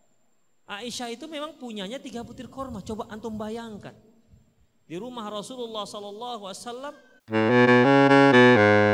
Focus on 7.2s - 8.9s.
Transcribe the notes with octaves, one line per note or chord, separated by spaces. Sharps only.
A2
B2
B2
C#3
C#3
B2
G#2